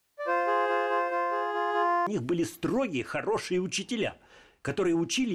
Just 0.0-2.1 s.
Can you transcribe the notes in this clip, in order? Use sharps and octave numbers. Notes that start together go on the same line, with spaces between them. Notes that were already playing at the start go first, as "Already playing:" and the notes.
D5
F4 C5
G#4
F4
F4
F4
G#4
F4
F4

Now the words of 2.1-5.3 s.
них были строгие, хорошие учителя, которые учили